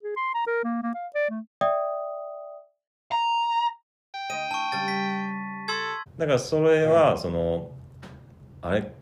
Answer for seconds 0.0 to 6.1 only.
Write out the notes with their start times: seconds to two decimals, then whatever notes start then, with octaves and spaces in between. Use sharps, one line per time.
0.03 G#4
0.17 C6
0.34 A#5
0.47 A#4
0.64 A#3
0.83 A#3
0.94 F5
1.15 D5
1.30 A3
1.61 D5 E5 G5 D#6
3.12 A#5
4.14 G5
4.30 D2 D#5 D#7
4.51 E3 A5 C#6
4.72 C#3 G3 A6
4.88 B6
5.68 A4 C6 E6 G#6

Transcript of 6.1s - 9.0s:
だからそれはそのあれ？